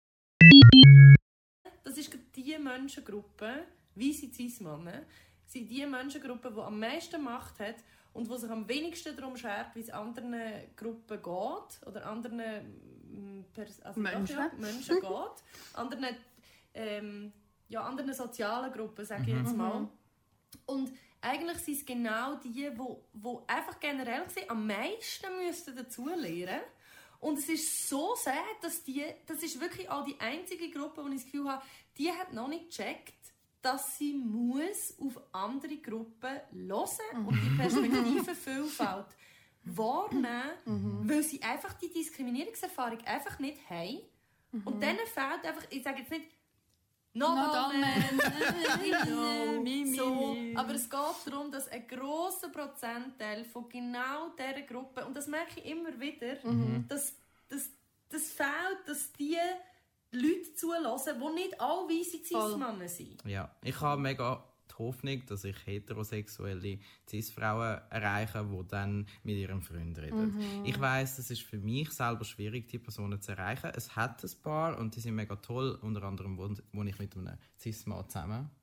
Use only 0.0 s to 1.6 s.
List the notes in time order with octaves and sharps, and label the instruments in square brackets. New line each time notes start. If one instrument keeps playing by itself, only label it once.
[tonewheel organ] E3
C#4
A#2
C4
C#3